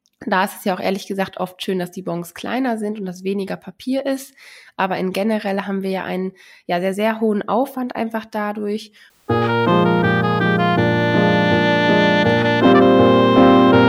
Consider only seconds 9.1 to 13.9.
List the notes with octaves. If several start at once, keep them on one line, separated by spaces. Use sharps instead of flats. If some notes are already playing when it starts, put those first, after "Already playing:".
A#2 G#4
A#4
F3 G#3 C5
A#4
A#2 G4
G#4
F3 G#3 G4
F4
A#2 D4
F3 G#3
A#2
F3 G#3
A#2 D4
D4
G3 C4 F4 C5
D5
C5
A#2
G3 C4 F4
A#2 A#4